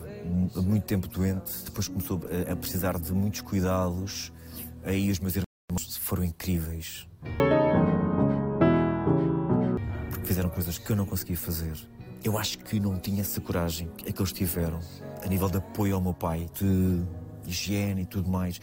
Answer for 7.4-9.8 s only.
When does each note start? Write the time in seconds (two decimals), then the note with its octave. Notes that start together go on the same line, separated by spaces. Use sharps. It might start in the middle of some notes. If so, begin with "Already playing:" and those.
Already playing: E1 D#2 C#3 A4 C#5
7.51 D#4
7.73 F#1 E2 D#3 A3
8.18 C#2 C#3 G#3
8.61 E2 B2 G#3 E4
9.05 D#2 C#3 E3
9.49 B1 B2 F#3 A3